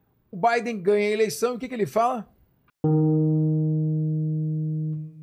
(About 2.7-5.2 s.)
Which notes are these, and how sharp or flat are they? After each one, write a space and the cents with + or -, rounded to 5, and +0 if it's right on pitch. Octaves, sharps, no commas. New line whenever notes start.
D#3 +0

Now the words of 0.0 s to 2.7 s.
o Biden ganha a eleição e o que, que ele fala?